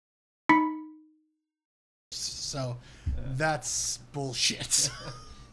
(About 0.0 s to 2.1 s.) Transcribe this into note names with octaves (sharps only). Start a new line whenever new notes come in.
D#4 B5 B6 C#7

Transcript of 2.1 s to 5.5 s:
so that's bullshit.